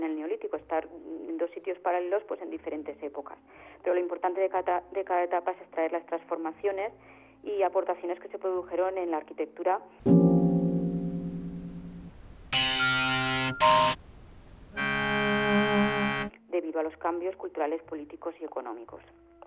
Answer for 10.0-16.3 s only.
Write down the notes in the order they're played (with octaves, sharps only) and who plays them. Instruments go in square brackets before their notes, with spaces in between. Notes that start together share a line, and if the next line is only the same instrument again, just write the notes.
[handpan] E3 F3 A#3 C4 C#4 G4
[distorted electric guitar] C3 [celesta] F#7
[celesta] F6
[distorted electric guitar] E2 C3 [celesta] D#5 A#5 C6
[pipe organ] C#3 G5 [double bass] G#3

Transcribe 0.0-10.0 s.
el neolítico, estar en dos sitios paralelos pues en diferentes épocas. Pero lo importante de cada, de cada etapa es extraer las transformaciones y aportaciones que se produjeron en la arquitectura